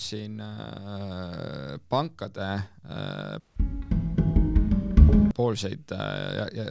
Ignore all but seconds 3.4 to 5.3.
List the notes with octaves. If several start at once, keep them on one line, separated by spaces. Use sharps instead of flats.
C#4
E3
E3
D#4
G#3
G3
D2
G#3